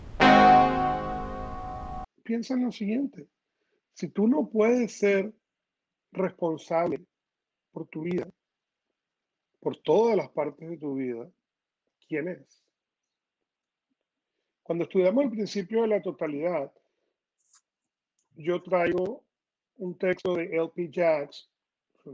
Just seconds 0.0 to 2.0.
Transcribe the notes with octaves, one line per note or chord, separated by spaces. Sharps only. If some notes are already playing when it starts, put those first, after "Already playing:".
D#2 D#3 G#3 C4 F#4